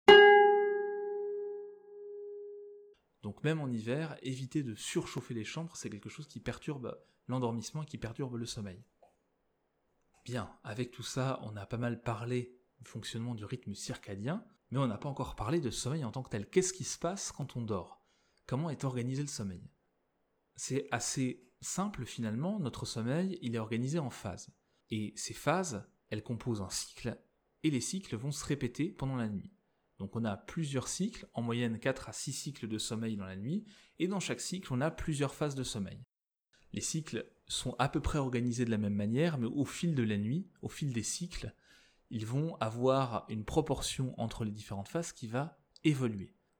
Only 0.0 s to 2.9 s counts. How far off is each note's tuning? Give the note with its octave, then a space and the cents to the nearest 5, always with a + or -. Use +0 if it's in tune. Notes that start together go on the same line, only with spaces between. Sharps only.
G#4 -25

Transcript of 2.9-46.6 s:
Donc même en hiver, éviter de surchauffer les chambres, c'est quelque chose qui perturbe l'endormissement et qui perturbe le sommeil. Bien, avec tout ça, on a pas mal parlé du fonctionnement du rythme circadien, mais on n'a pas encore parlé de sommeil en tant que tel. Qu'est-ce qui se passe quand on dort? Comment est organisé le sommeil? C'est assez simple finalement, notre sommeil, il est organisé en phases. Et ces phases, elles composent un cycle, et les cycles vont se répéter pendant la nuit. Donc on a plusieurs cycles, en moyenne 4 à 6 cycles de sommeil dans la nuit, et dans chaque cycle on a plusieurs phases de sommeil. Les cycles sont à peu près organisés de la même manière, mais au fil de la nuit, au fil des cycles, ils vont avoir une proportion entre les différentes phases qui va évoluer.